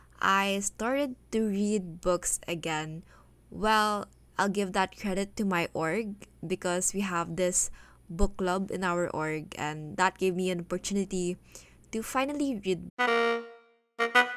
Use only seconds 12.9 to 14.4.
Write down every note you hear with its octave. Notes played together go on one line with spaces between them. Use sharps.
B3
A#3
A#3
B3